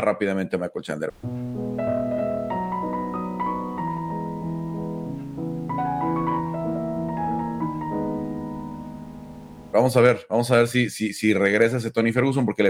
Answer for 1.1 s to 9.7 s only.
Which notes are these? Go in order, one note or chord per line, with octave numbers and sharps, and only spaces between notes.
B2
G#3 B3
E5
B2 D#5
D#5
G#3 B3 E5
F#3 A#5
B5
B3 D#4
B5
F#3 D#6
B5
B3 D#4 C#6
E3 A#5
B5
A#5
G#3 B3 A#5
E3
G#3 B3
C#3
E3 B3 E4
C#3 B5
F#5
G#5
E3 B3 E4 B5
C#6
B5
E3 A#5
E5
A#3 E4
E5
E3
A#5
G#5
A#3 E4
A#5
D#3 B5
A#5
G#3 B3 D#4